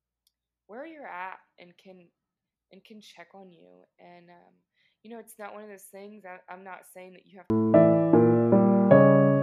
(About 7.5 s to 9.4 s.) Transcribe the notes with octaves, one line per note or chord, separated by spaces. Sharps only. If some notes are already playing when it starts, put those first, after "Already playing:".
Already playing: A2
E3 D5 E5
A#2
G3
C#3 C#5 D#5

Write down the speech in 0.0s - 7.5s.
where you're at and can and can check on you and um, you know it's not one of those things I, i'm not saying that you have